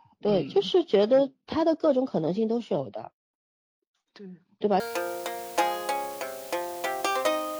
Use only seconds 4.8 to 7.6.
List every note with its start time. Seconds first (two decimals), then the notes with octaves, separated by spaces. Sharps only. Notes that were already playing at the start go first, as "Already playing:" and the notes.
Already playing: A#3 A#4
4.95 F3
5.26 A#3
5.58 F3 G#3 G#4
5.89 C#4
6.21 C3
6.52 F3
6.84 C3 G4
7.04 G4
7.15 C4
7.25 D#4 D#5